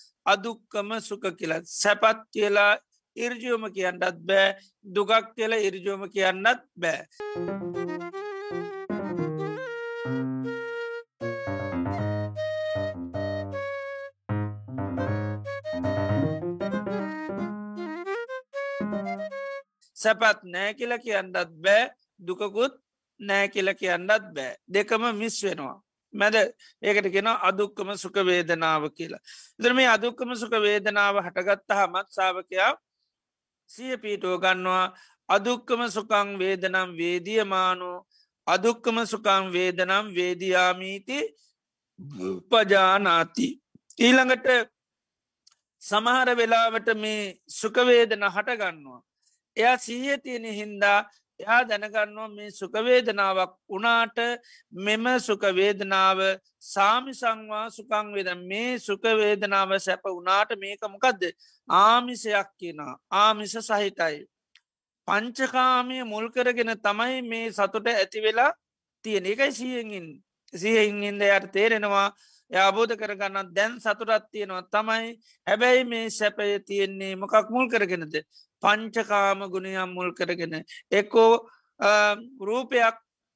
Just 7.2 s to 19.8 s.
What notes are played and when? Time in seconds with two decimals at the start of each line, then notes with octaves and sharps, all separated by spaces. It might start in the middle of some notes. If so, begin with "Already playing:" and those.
Already playing: G#4
7.35 F3
7.48 G3
7.61 F3
7.74 F3 G4
7.87 D#4
7.99 F4
8.12 G4
8.22 G#4
8.32 G4
8.42 G#4
8.51 F3 G4
8.61 G#4
8.71 G4
8.89 G#3 F4
8.99 G3
9.03 D#4
9.09 F3
9.16 D#3 F4
9.38 G4
9.47 G#4
9.57 C5
9.67 A#4
10.05 C3
10.44 A#4
11.21 A#2 C#5
11.47 G2
11.59 G2
11.72 F2
11.85 G2
11.91 F5
11.98 G#2 D#5
12.36 D#5
12.75 G2
12.94 F2
13.14 G2 D#5
13.52 C#5
14.29 G#2
14.68 C3
14.78 G2
14.87 F2
14.97 G2 C5
15.07 G#2 C#5
15.45 C#5
15.64 D#5
15.73 F2
15.84 G2 D#5
15.97 G2
16.09 G#2
16.16 C#3
16.22 D#3
16.42 F3
16.60 G3 D#5
16.71 C5
16.73 G#3
16.86 G3 G#4
17.00 D#4
17.29 G3
17.38 G#3 F4
17.76 F4
17.86 D#4
17.96 F4
18.05 G4
18.15 A#4
18.28 C5
18.54 C#5
18.80 G#3
18.92 G3 D#5
19.05 F5
19.18 D#5
19.31 C#5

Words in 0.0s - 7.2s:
අදුක්කම සුක කියලා. සැපත් කියලා ඉර්ජියෝම කියන්නත් බෑ දුකක් කියල ඉර්ජෝම කියන්නත් බෑ.